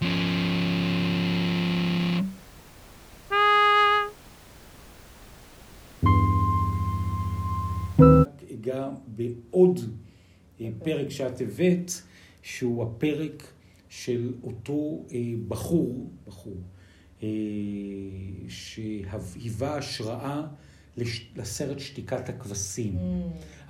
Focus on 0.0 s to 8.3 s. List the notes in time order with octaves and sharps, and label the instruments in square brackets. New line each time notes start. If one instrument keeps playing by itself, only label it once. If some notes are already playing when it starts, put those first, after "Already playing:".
[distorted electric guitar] F3 C#4
[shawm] G#4
[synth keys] E2 G2 C6
[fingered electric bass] D1 D2 D#3 [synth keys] C4 B4 E6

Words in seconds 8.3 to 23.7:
אגע בעוד. פרק שאת הבאת, שהוא הפרק של אותו אה, בחור, בחור, אה, שהיווה השראה לסרט שתיקת הכבשים. Mm.